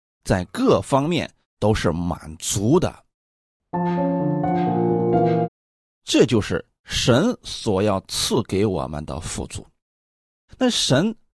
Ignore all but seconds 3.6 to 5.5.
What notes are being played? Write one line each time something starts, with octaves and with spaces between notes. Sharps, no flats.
F3 A5
C#4
D3
F3 F#5
A#2
A#2
E3 F5